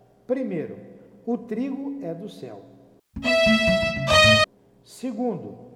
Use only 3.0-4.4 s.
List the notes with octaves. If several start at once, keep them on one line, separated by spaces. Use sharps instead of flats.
C#4
B3 E5
A3
F#3
E3
C#3
F#2 D#5
A2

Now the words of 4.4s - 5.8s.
Segundo,